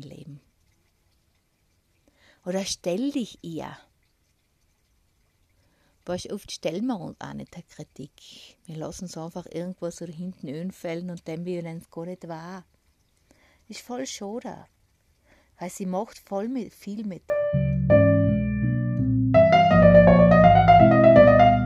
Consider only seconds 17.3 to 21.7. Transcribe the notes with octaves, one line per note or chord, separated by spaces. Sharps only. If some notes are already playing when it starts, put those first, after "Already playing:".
Already playing: D5
D2 C#3 F#3
G#2 E3 G#3 C#4 D5
C2 B2 G#3
B2 F#3 A#3 D4
B1 A#2 G3 C4
G2 E3 G3 E5
F5
A1 G#2 F3 A#3 D#5
D5
D5
C2 A#2 F3 A#3 C#5
D5
D#5
A1 G#2 E3 F5
F#5
F5
B2 G#3 C4 E4 E5
D#5
E5
C2 A#2 G3 B3 D5
D#5
F5